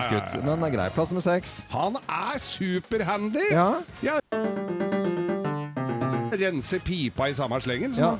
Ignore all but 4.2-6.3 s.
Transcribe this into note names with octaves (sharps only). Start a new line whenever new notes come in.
A3
G3
G3
F3
G3
G3
F3
F3
G3
D3
C3
A#2
C3
A#2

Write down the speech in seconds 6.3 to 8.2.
renser pipa i samme slengen som Ja. han